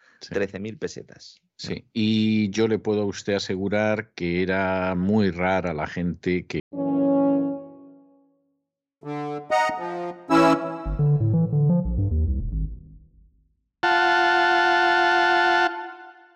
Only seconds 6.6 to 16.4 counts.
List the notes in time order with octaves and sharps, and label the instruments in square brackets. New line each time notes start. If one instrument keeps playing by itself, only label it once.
[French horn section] F#2 A#2 E3 C#4
[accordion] D3
D#5 F#5 A#5
F3
E3 C#4 E4 E6
[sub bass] G1
D3
A2
E3
D3
F3
A#1
G2
D#2
C2
D#1
G#1
[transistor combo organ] F4 F#5 A5